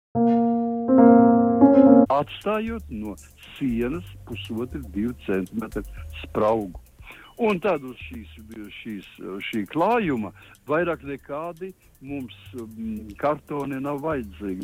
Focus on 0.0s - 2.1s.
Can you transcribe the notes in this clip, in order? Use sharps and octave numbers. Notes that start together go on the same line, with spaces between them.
A#3
C4
A#3
C4
C#4
C4
A#3